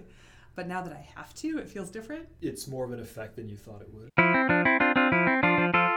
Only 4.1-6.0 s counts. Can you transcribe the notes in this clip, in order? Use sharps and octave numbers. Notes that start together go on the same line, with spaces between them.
F3 E4
C4
F3 D4
C4 E4
C4 D4 F4
C4 D4 F4
F3 E4
C4
F3 D4 F4
F3
F3 F4 A4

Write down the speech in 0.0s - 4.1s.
Yeah. But now that I have to, it feels different. It's more of an effect than you thought it would.